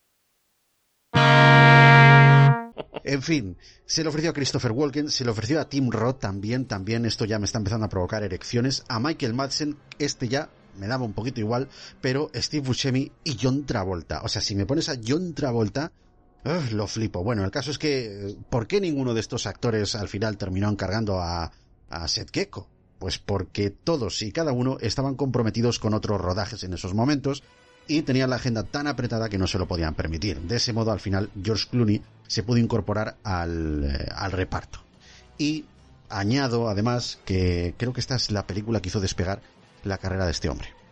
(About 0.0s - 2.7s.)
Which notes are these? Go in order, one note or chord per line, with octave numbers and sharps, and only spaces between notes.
C#3 A#3 D#5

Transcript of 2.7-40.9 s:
En fin, se le ofreció a Christopher Walken, se le ofreció a Tim Roth también, también esto ya me está empezando a provocar erecciones, a Michael Madsen, este ya me daba un poquito igual, pero Steve Buscemi y John Travolta. O sea, si me pones a John Travolta, lo flipo. Bueno, el caso es que, ¿por qué ninguno de estos actores al final terminó encargando a, a Seth Gecko? Pues porque todos y cada uno estaban comprometidos con otros rodajes en esos momentos y tenían la agenda tan apretada que no se lo podían permitir. De ese modo, al final, George Clooney se pudo incorporar al, eh, al reparto. Y añado, además, que creo que esta es la película que hizo despegar la carrera de este hombre.